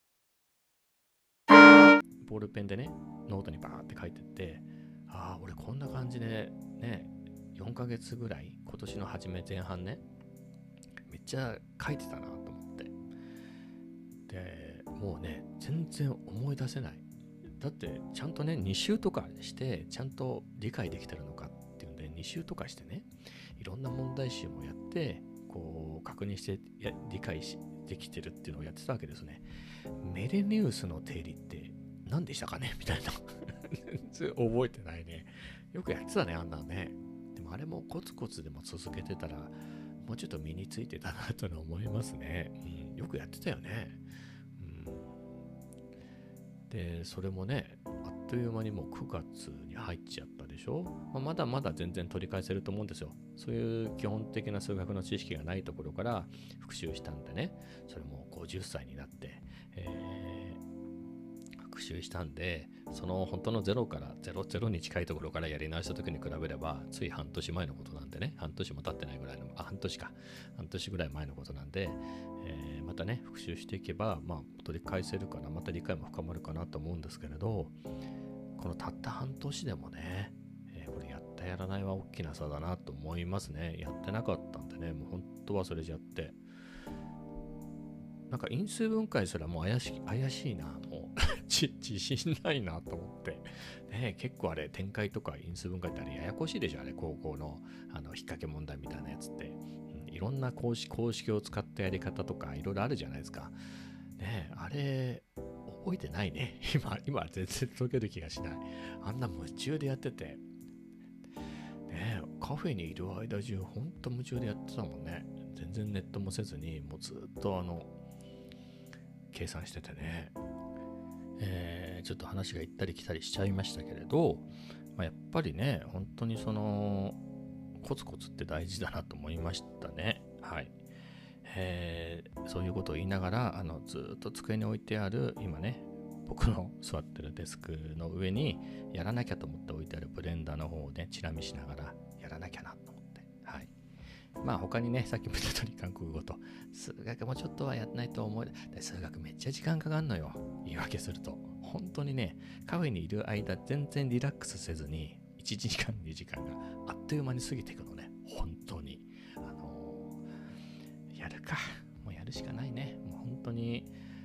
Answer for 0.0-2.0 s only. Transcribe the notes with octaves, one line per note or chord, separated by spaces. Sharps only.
G#2 D3 D4 A#4 C6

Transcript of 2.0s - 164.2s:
ボールペンでねノートにバーって書いてってああ俺こんな感じでね 4ヶ月ぐらい、今年の初め前半ね、めっちゃ書いてたなと思って。で、もうね、全然思い出せない。だって、ちゃんとね、2周とかして、ちゃんと理解できてるのかっていうんで、2周とかしてね、いろんな問題集もやって、こう、確認してや理解しできてるっていうのをやってたわけですね。メレニウスの定理って何でしたかね？みたいな。全然覚えてないね。よくやってたね、あんなね。あれもコツコツでも続けてたらもうちょっと身についてたなと思いますね、うん、よくやってたよね、うん、でそれもねあっという間にもう9月に入っちゃったでしょ、まあ、まだまだ全然取り返せると思うんですよ。そういう基本的な数学の知識がないところから復習したんでね。それも50歳になって、えー 復習したんで、その本当の0から00に近いところからやり直した時に比べれば、つい半年前のことなんでね、半年も経ってないぐらいの、あ、半年か、半年ぐらい前のことなんで、えー、またね、復習していけば、まあ、取り返せるかな、また理解も深まるかなと思うんですけれど、このたった半年でもね、えー、これやったやらないは大きな差だなと思いますね。やってなかったんでね、もう本当忘れちゃって。なんか因数分解すらもう怪し怪しいな、もう 自信ないなと思って。ね結構あれ、展開とか因数分解ってあれややこしいでしょ、あれ、高校のあの引っ掛け問題みたいなやつって。うん、いろんな公式公式を使ったやり方とかいろいろあるじゃないですか。ねあれ、覚えてないね。今、今全然解ける気がしない。あんな夢中でやってて。ねカフェにいる間中、ほんと夢中でやってたもんね。全然ネットもせずに、もうずっとあの、計算しててね、えー、ちょっと話が行ったり来たりしちゃいましたけれど、まあ、やっぱりね、本当にその、コツコツって大事だなと思いましたね。はい。えー、そういうことを言いながら、あのずっと机に置いてある、今ね、僕の 座ってるデスクの上にやらなきゃと思って置いてあるブレンダーの方をね、チラ見しながらやらなきゃなと思って。はい。まあ他にね、さっきも言った通り韓国語と、数学もちょっとはやらないと思う。数学めっちゃ時間かかんのよ。言い訳すると。本当にね、カフェにいる間全然リラックスせずに、1時間、2時間があっという間に過ぎていくのね。本当に。あのー、やるか。もうやるしかないね。もう本当に、